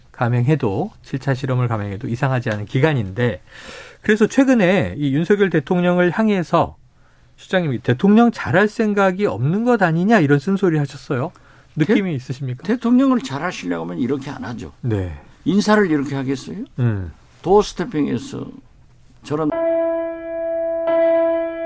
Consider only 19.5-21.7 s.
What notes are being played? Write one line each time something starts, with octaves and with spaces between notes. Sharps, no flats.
E4
E4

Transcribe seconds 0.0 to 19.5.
감행해도, 7차 실험을 감행해도 이상하지 않은 기간인데, 그래서 최근에 이 윤석열 대통령을 향해서 시장님이 대통령 잘할 생각이 없는 것 아니냐 이런 쓴소리 하셨어요. 느낌이 대, 있으십니까? 대통령을 잘하시려고 하면 이렇게 안 하죠. 네. 인사를 이렇게 하겠어요? 음. 도어 스태핑에서 저런